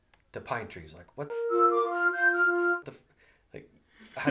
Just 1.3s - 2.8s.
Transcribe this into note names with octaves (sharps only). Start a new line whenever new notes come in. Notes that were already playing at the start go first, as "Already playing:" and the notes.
Already playing: A#4
F4 E6
D6
F4
F6
F4 G6
F6
F4
F6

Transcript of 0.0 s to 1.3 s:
to pine trees. Like what